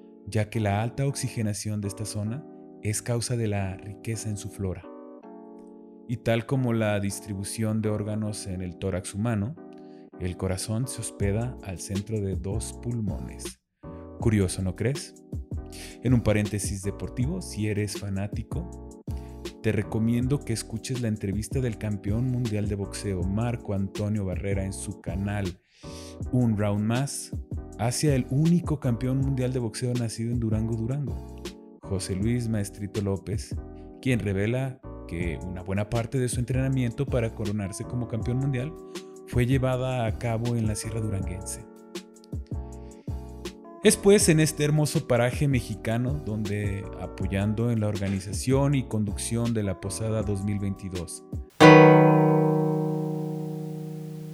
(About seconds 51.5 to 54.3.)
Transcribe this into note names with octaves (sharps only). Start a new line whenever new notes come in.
D#3 F#3 B4